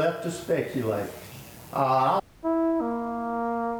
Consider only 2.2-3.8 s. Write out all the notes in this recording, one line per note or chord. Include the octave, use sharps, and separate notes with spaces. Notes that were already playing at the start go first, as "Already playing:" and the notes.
E4
A#3